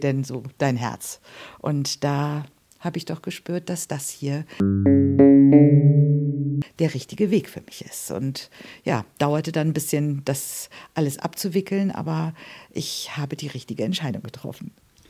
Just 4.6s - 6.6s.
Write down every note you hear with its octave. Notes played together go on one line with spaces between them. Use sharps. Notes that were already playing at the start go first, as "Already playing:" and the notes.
Already playing: G2
C#3
C#3
D3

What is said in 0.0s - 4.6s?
denn so dein Herz? Und da habe ich doch gespürt, dass das hier